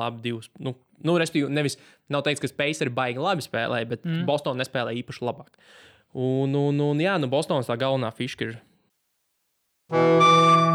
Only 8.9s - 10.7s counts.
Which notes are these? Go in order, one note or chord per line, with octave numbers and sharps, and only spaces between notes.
B2 E3
E3 D6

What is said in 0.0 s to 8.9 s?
Abi divas. Nu, nu, respektīvi, nevis nav teikts, ka Paceri baigi labi spēlē, bet mm. Bostonā nespēlē īpaši labāk. Un, un, un jā, nu, Bostonas tā galvenā fiška ir